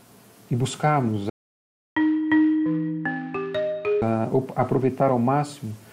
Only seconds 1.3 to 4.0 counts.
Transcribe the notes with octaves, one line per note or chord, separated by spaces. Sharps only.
D#4
D#4
E3
C4
G4
D#5
G#4